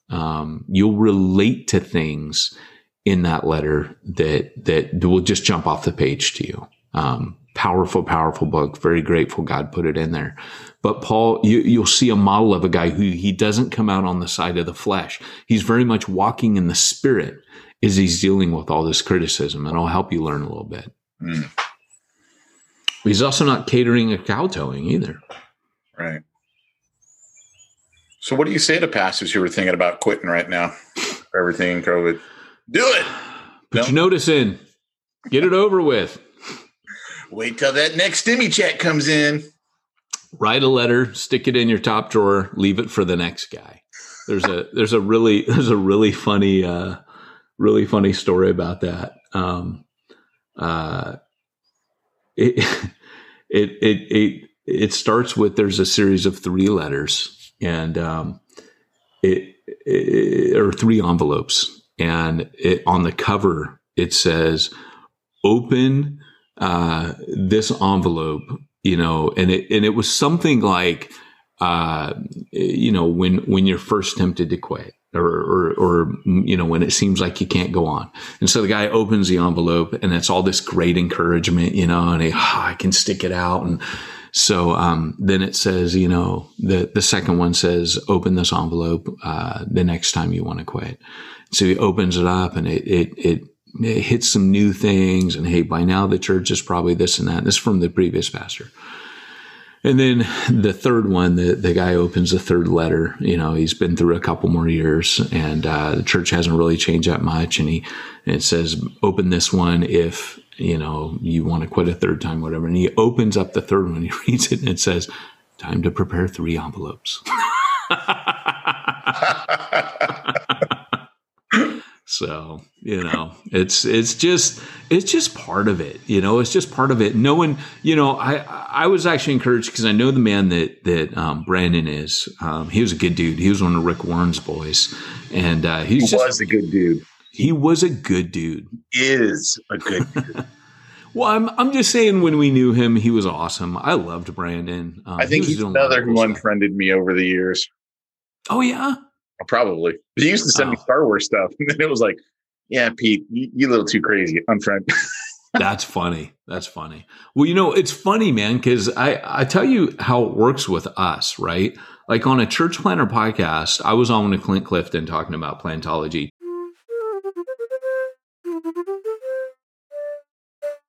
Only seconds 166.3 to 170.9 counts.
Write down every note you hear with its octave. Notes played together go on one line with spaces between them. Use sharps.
F4
A#4
A4
G4
G4
F4
C5
A#4
C5
C5
F4
E4
E4
F4
G4
A4
C5
D5
D5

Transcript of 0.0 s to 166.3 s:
Um, you'll relate to things in that letter that that will just jump off the page to you. Um, powerful, powerful book. Very grateful God put it in there. But Paul, you, you'll see a model of a guy who he doesn't come out on the side of the flesh. He's very much walking in the spirit as he's dealing with all this criticism, and I'll help you learn a little bit. Mm. He's also not catering a kowtowing either. Right. So, what do you say to pastors who are thinking about quitting right now for everything in COVID? Do it. Put no. your notice in. Get it over with. Wait till that next stimmy check comes in. Write a letter, stick it in your top drawer, leave it for the next guy. There's a there's a really there's a really funny uh, really funny story about that. Um, uh, it, it it it it starts with there's a series of three letters and um, it, it or three envelopes and it, on the cover it says open uh, this envelope you know and it and it was something like uh, you know when when you're first tempted to quit or, or, or you know when it seems like you can't go on. And so the guy opens the envelope and it's all this great encouragement you know and he, oh, i can stick it out. And so um, then it says you know the the second one says open this envelope uh, the next time you want to quit so he opens it up and it, it, it, it hits some new things. And hey, by now the church is probably this and that. This is from the previous pastor. And then the third one, the, the guy opens the third letter. You know, he's been through a couple more years and uh, the church hasn't really changed that much. And he, and it says, open this one if, you know, you want to quit a third time, whatever. And he opens up the third one, he reads it and it says, time to prepare three envelopes. So, you know, it's it's just it's just part of it. You know, it's just part of it. No one, you know, I I was actually encouraged because I know the man that that um, Brandon is. Um, he was a good dude. He was one of Rick Warren's boys, and uh, he just, was a good dude. He was a good dude. Is a good dude. well, I'm I'm just saying when we knew him, he was awesome. I loved Brandon. Um, I think he he's another who unfriended me over the years. Oh yeah. Probably. He used to send oh. me Star Wars stuff, and then it was like, "Yeah, Pete, you, you a little too crazy. I'm Unfriend." That's funny. That's funny. Well, you know, it's funny, man, because I I tell you how it works with us, right? Like on a church planter podcast, I was on with Clint Clifton talking about plantology,